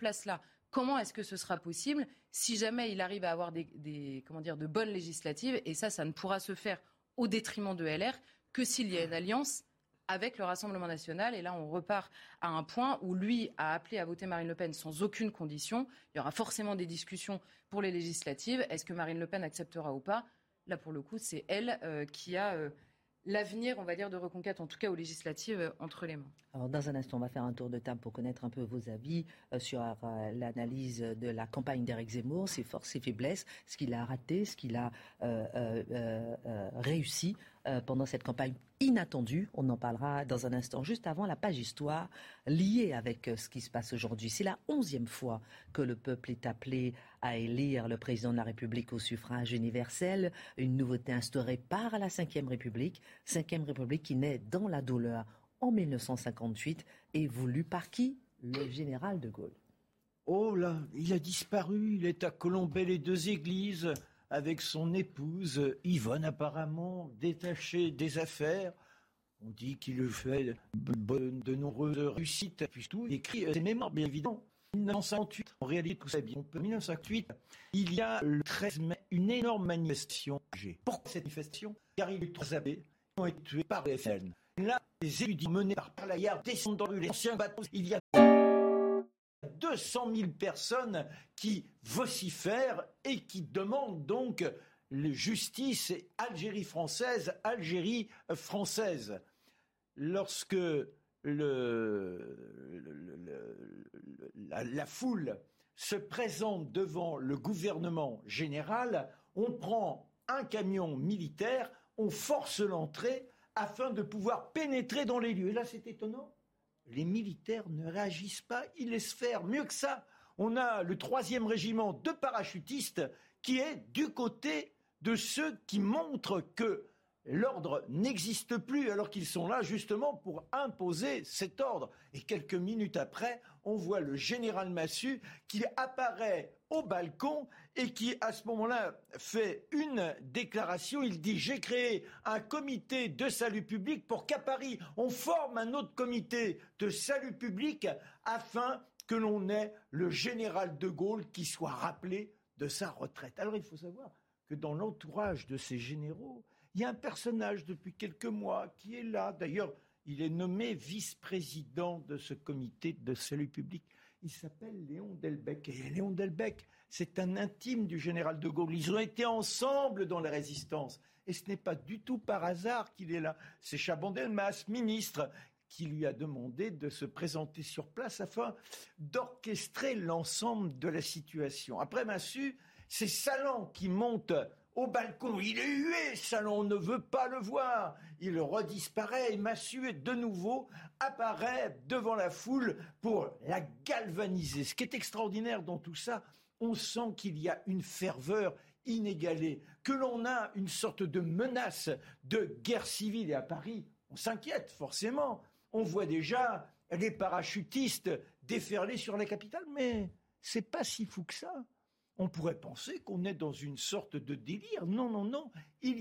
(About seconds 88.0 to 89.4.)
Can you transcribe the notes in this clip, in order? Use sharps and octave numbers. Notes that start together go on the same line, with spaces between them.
A#3 C#4 G4 D5 D#5 G5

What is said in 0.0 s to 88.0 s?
place-là. Comment est-ce que ce sera possible si jamais il arrive à avoir des, comment dire, de bonnes législatives? Et ça, ça ne pourra se faire au détriment de LR que s'il y a une alliance avec le Rassemblement national. Et là, on repart à un point où lui a appelé à voter Marine Le Pen sans aucune condition. Il y aura forcément des discussions pour les législatives. Est-ce que Marine Le Pen acceptera ou pas? Là, pour le coup, c'est elle euh, qui a... Euh, l'avenir, on va dire, de reconquête, en tout cas aux législatives, euh, entre les mains. Alors, dans un instant, on va faire un tour de table pour connaître un peu vos avis sur l'analyse de la campagne d'Éric Zemmour, ses forces, ses faiblesses, ce qu'il a raté, ce qu'il a réussi pendant cette campagne inattendue. On en parlera dans un instant, juste avant la page histoire liée avec ce qui se passe aujourd'hui. C'est la onzième fois que le peuple est appelé à élire le président de la République au suffrage universel, une nouveauté instaurée par la Ve République. Cinquième République qui naît dans la douleur en 1958 et voulue par qui? Le général de Gaulle. Oh là, il a disparu, il est à Colombey les deux églises avec son épouse Yvonne apparemment, détachée des affaires. On dit qu'il fait de nombreuses réussites, puis tout écrit ses mémoires, bien évidemment. 1958, en réalité, tout ça bien. En 1958, il y a le 13 mai une énorme manifestation. Pourquoi cette manifestation? Car il y a eu trois abbés ont été tués par les FN. Là, les érudits menés par Parlayard descendent dans les anciens bateaux. Il y a